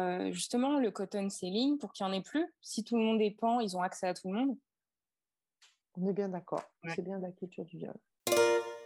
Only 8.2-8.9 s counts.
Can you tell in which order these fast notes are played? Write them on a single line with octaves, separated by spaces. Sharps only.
F4 D5 A#4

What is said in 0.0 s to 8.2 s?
justement le cotton selling, pour qu'il n'y en ait plus. Si tout le monde pan, ils ont accès à tout le monde. On est bien d'accord. C'est bien la culture du viol.